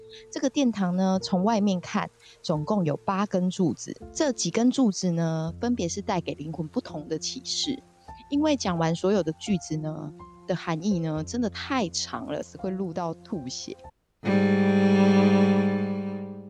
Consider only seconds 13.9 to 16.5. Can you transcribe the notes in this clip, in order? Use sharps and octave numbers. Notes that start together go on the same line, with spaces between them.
G#2 G3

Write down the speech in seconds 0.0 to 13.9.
这个殿堂呢，从外面看，总共有八根柱子。这几根柱子呢，分别是带给灵魂不同的启示。因为讲完所有的句子呢的含义呢，真的太长了，是会录到吐血。